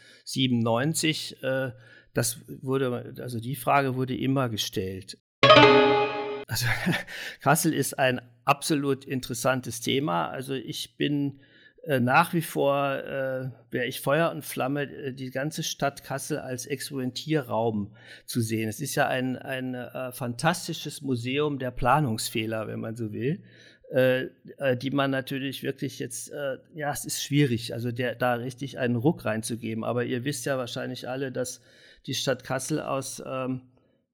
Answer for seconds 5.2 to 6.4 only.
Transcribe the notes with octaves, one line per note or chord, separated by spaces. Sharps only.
C#5
D#5
D4
G#4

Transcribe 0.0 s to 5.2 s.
97. Äh, das wurde, also die Frage wurde immer gestellt.